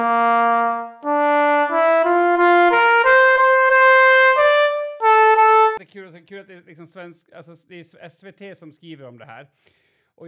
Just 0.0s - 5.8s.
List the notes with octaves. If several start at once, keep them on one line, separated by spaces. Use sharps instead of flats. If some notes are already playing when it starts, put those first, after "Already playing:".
Already playing: A#3
D4
E4
F4
F4
A#4
C5
C5
C5
D5
A4
A4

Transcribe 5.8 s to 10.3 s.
det är kul, kul att det är, liksom svensk, alltså det är SVT som skriver om det här. Och